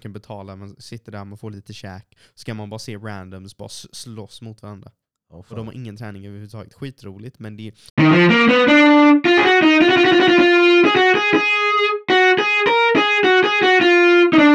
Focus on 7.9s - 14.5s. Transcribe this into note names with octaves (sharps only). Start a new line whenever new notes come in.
D#3
F3
A#3
B3
D4
F4
G#4
F#4
D#4
F4
F#4
F4
F#4
F4
F#4
F4
F4
G#4
F#4
G#4
G#4
F#4
G#4
A#4
G#4
F#4
G#4
F#4
F4
D#4
D4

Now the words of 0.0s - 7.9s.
kan betala, man sitter där, man får lite käk. Så kan man bara se randoms bara slåss mot varandra. Oh, Och de har ingen träning överhuvudtaget. Skitroligt, men det,